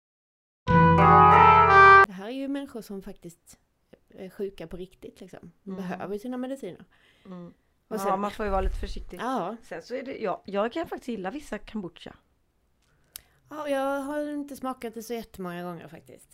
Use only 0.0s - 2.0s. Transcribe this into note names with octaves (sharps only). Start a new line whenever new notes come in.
F1 E3 B4
G3 F#4 G#4
A4 A#4 E5 A#5
G4